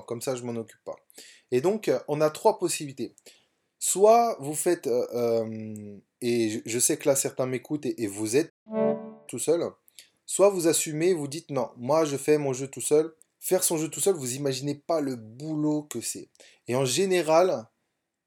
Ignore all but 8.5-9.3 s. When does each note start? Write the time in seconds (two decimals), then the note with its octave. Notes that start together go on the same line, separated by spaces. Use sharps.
8.69 A3
8.72 G3
8.76 D3